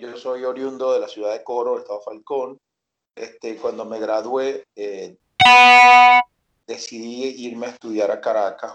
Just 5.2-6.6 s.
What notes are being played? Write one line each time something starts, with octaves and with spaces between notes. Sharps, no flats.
F#5 B5